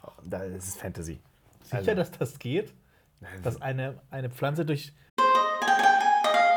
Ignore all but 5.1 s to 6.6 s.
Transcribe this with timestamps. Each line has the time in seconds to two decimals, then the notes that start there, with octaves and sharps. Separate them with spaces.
5.18 C5
5.35 D#5
5.62 G#5
5.68 G5
5.79 G#5
5.83 G5
6.00 G#5
6.24 D#5
6.34 F5